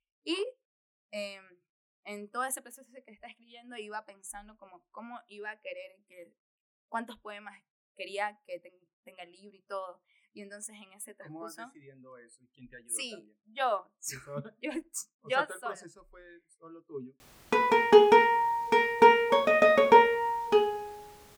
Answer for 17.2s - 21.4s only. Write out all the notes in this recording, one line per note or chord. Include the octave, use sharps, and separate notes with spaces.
B4
A#4
G#4
A#4
A#4
A#4
C#5
D#5
D#5
C#5
A#4
G#4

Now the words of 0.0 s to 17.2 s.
y eh, en todo ese proceso que está escribiendo iba pensando como cómo iba a querer que, cuántos poemas quería que tenga el libro y todo. Y entonces en ese transcurso... ¿Cómo vas decidiendo eso y quién te ayudó sí, también? yo. yo, o sea, todo el proceso fue solo tuyo.